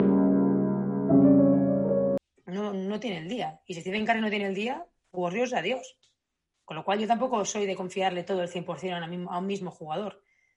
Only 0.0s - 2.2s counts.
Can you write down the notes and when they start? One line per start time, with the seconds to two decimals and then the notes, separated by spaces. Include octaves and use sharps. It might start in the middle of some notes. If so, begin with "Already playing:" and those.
Already playing: C#2 C#3 G3 A#3 C#4
1.09 F2 C#3 G3 C#4 E5
1.24 D5
1.38 C#5
1.53 C#5
1.68 D5
1.84 A#4
1.89 C#5